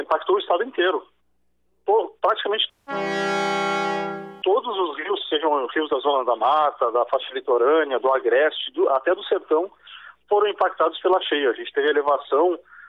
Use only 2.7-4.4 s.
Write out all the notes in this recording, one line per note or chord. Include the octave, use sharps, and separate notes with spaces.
E3 G3 C#4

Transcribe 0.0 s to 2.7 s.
impactou o estado inteiro. praticamente